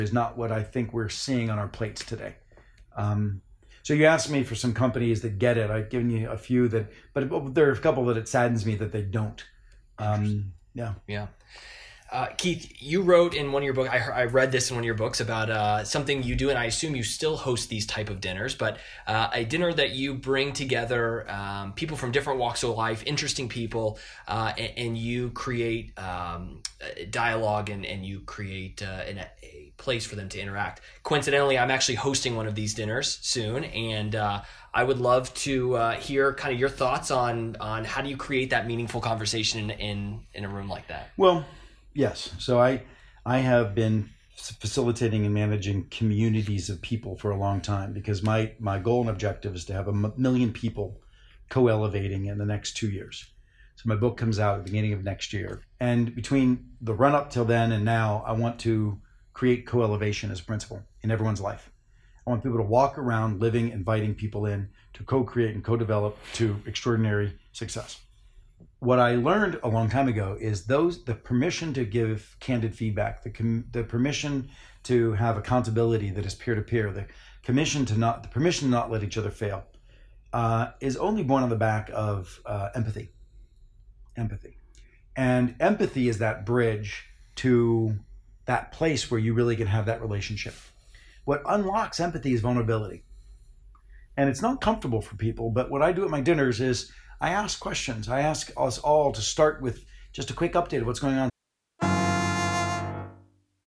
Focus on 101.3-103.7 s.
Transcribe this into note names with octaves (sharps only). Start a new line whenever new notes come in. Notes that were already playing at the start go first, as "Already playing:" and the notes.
G1 F#2 E3 F4